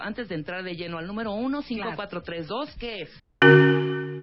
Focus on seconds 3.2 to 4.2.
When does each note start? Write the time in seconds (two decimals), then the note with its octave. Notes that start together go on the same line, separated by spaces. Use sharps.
3.42 D3 C#4 F#4 A#4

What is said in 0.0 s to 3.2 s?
Antes de entrar de lleno al número 1, 5, Claro. 4, 3, 2, ¿qué es?